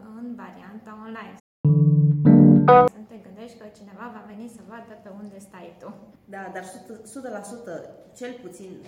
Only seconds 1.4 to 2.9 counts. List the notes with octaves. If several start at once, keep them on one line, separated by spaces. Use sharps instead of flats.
D3 E3
D3 F#3 G#3 A#3 D4
B4 F#5 D#6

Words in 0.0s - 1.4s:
în varianta online.